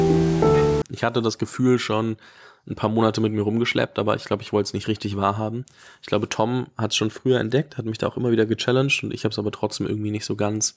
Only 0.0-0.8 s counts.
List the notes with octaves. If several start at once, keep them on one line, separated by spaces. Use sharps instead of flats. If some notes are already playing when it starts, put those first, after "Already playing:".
Already playing: E2 G4
E3
D2 A4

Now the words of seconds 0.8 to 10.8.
Ich hatte das Gefühl schon, ein paar Monate mit mir rumgeschleppt, aber ich glaube, ich wollte es nicht richtig wahrhaben. Ich glaube, Tom hat es schon früher entdeckt, hat mich da auch immer wieder gechallenged und ich habe es aber trotzdem irgendwie nicht so ganz